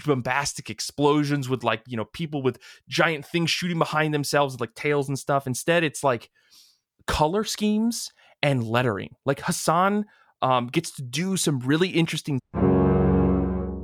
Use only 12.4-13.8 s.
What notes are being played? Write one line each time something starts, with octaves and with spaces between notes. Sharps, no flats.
C#2 F#2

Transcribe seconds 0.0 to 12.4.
bombastic explosions with like you know people with giant things shooting behind themselves like tails and stuff. Instead it's like color schemes and lettering. Like hassan um, gets to do some really interesting